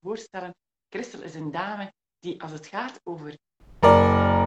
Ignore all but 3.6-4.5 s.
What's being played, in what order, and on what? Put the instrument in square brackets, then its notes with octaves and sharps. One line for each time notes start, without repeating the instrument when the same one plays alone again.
[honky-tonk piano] F#1 A#4 D5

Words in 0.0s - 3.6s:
voorstellen. Christel is een dame die, als het gaat over